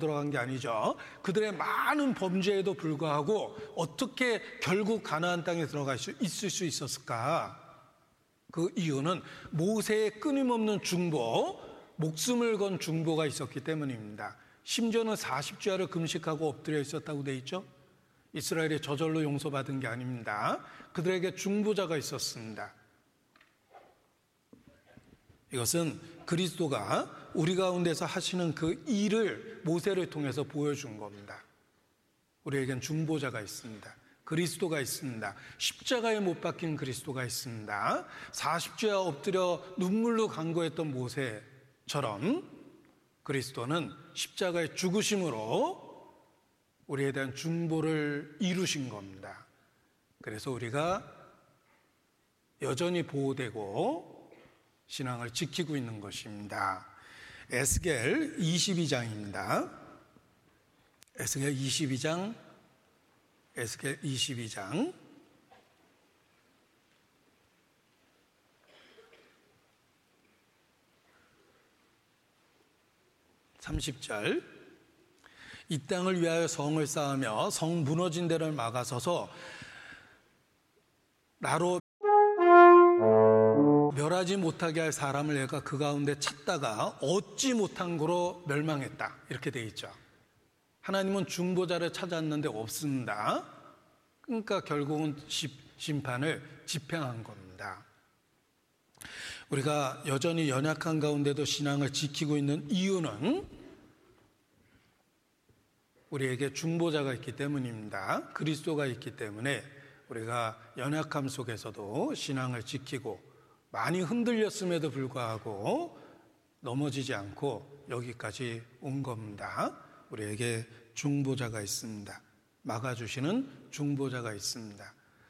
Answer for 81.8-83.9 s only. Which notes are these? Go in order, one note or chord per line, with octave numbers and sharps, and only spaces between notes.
G#4
F4
A2
D3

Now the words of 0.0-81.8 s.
들어간 게 아니죠. 그들의 많은 범죄에도 불구하고 어떻게 결국 가나안 땅에 들어갈 수 있을 수 있었을까? 그 이유는 모세의 끊임없는 중보, 목숨을 건 중보가 있었기 때문입니다. 심지어는 40주야를 금식하고 엎드려 있었다고 돼 있죠. 이스라엘이 저절로 용서받은 게 아닙니다. 그들에게 중보자가 있었습니다. 이것은 그리스도가 우리 가운데서 하시는 그 일을 모세를 통해서 보여준 겁니다. 우리에겐 중보자가 있습니다. 그리스도가 있습니다. 십자가에 못 박힌 그리스도가 있습니다. 40주야 엎드려 눈물로 간구했던 모세 처럼 그리스도는 십자가의 죽으심으로 우리에 대한 중보를 이루신 겁니다. 그래서 우리가 여전히 보호되고 신앙을 지키고 있는 것입니다. 에스겔 22장입니다. 에스겔 22장, 에스겔 22장. 30절. 이 땅을 위하여 성을 쌓으며 성 무너진 데를 막아서서 나로